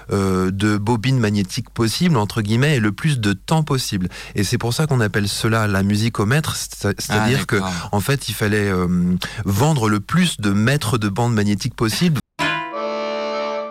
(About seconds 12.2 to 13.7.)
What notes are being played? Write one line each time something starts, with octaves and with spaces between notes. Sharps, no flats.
E4 F4 B4
A3 D5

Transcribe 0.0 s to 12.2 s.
euh, de bobines magnétiques possible entre guillemets et le plus de temps possible. Et c'est pour ça qu'on appelle cela la musique au mètre, c'est- c'est-à-dire Ah, que en fait, il fallait euh, vendre le plus de mètres de bande magnétique possible.